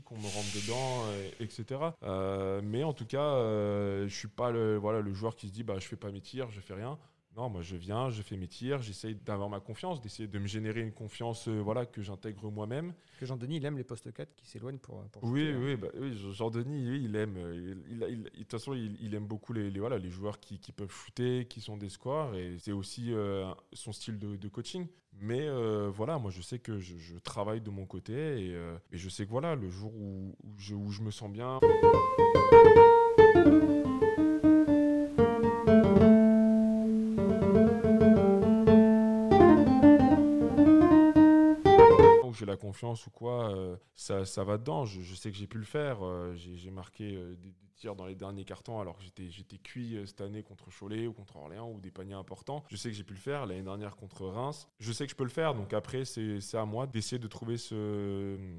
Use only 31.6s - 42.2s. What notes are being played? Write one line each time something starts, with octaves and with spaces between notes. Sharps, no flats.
A#4
A4
A#4
C5
A#4
C5
A#4
A4
A#4
A4
F4
D4
D#4
D#4
D4
C4
A4
D#4
D#4
D4
A#3
A#3
A3
G3
G3
A3
G3
A3
G3
A3
A#3
A3
A3
G3
A3
A3
G4
F4
D#4
D4
C4
D4
C4
D#4
D4
A#3
C4
D4
D#4
F4
D#4
D#4
G4
A#4
C5
A4
A#4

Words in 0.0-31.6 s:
qu'on me rentre dedans, etc. Euh, mais en tout cas, euh, je suis pas le, voilà, le joueur qui se dit bah, je fais pas mes tirs, je fais rien. Non, moi je viens, je fais mes tirs, j'essaye d'avoir ma confiance, d'essayer de me générer une confiance euh, voilà, que j'intègre moi-même. Que Jean-Denis, il aime les postes 4 qui s'éloignent pour, pour Oui, shooter. oui, bah, oui, Jean-Denis, oui, il aime. euh, de toute façon, il, il aime beaucoup les, les- voilà, les joueurs qui, qui peuvent shooter, qui sont des scores, et c'est aussi euh, son style de, de coaching. Mais euh, voilà, moi, je sais que je, je travaille de mon côté, et, et je sais que voilà, le jour où, où je, où je me sens bien,